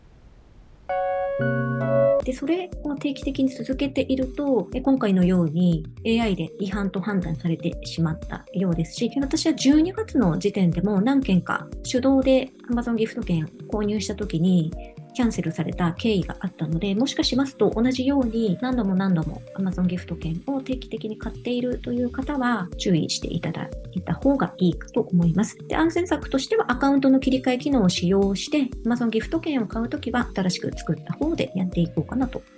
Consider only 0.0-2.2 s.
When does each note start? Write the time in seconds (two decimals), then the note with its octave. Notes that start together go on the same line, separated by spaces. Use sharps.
0.89 C#5 F#5
1.39 C3 A#3 F#6
1.81 C#3 C#5 E5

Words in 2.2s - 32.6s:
で、それを定期的に続けていると、今回のように AI で違反と判断されてしまったようですし、私は12月の時点でも何件か手動で Amazon ギフト券購入した時に、キャンセルされた経緯があったので、もしかしますと同じように何度も何度も Amazon ギフト券を定期的に買っているという方は注意していただいた方がいいかと思います。で、安全策としてはアカウントの切り替え機能を使用して Amazon ギフト券を買うときは新しく作った方でやっていこうかなと